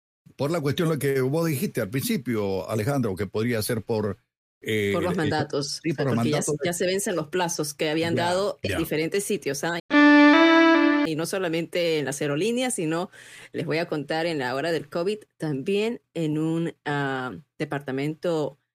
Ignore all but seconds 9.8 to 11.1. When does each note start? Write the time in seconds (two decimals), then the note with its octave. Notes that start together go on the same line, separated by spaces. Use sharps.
9.91 D4
10.33 E4
10.74 D4